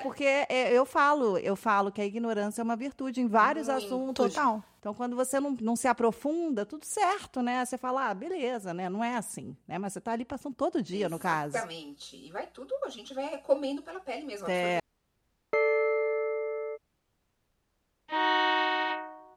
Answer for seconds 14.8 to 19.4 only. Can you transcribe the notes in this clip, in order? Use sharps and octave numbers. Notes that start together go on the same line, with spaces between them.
A4 D5 C7
D#4 F#4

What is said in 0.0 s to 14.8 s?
porque é, eu falo, eu falo que a ignorância é uma virtude em vários Muito. assuntos. Total. Então, quando você não, não se aprofunda, tudo certo, né? Você fala, ah, beleza, né? Não é assim, né? Mas você tá ali passando todo dia, no caso. Exatamente. E vai tudo, a gente vai comendo pela pele mesmo, É.